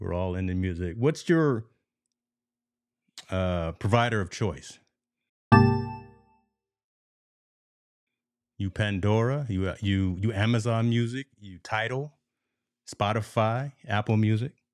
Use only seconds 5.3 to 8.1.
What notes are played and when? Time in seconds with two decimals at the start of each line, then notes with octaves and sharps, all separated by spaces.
5.52 C2 G#2 A#3 G4 A5 E7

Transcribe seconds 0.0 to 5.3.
We're all into music. What's your uh, provider of choice.